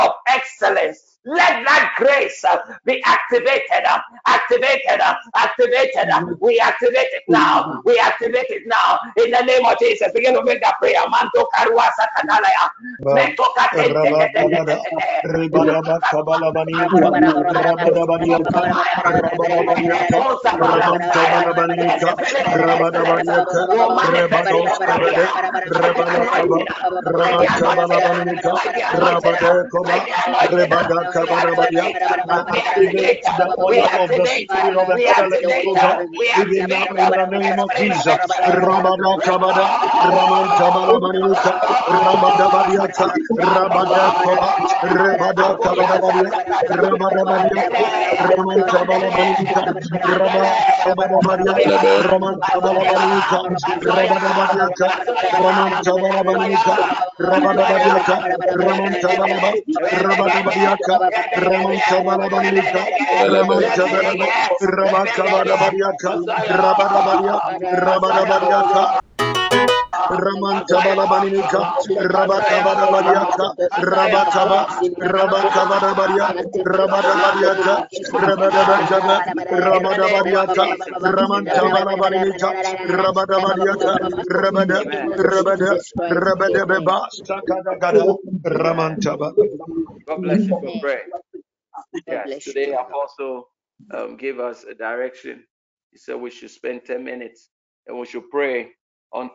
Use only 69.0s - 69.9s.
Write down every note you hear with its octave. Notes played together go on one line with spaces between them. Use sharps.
B2 E4 G#4
F#4 A#4
G#3 B3 G#4 B4
B4 D#5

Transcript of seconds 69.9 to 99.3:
Raman Kabalabaninika, Rabba Kabadabadiaka, Rabba Kaba, Rabakavadabadia, Rabadabadiaka, Rabadabakaba, in the name of Rabadabadiaka, Jesus. Amen. Ramantabalabanika, Rabadabadiaka, Rabada, Amen. Rabada, Jesus Christ. Amen. Rabadabeba, Sakadagada, Amen. Ramantabala. God bless you for Amen. Yes, today man of God. Apostle um, gave us a direction. He said we should spend 10 minutes and we should pray on